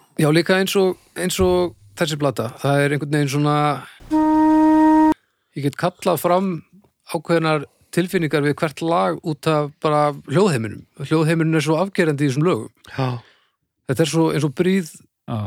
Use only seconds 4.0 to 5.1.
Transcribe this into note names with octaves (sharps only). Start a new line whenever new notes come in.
D#4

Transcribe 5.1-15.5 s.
ég get kallað fram ákveðnar tilfinningar við hvert lag út af bara hljóðheiminum. Hljóðheiminum er svo afgerandi í þessum lögum. Já, þetta er svo eins og bríð Já.